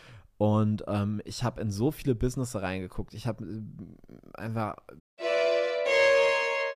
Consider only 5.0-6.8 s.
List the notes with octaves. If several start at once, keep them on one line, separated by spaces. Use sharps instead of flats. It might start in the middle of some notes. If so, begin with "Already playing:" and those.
F4 B4 D5 E5
A#4 C#5 D#5 C6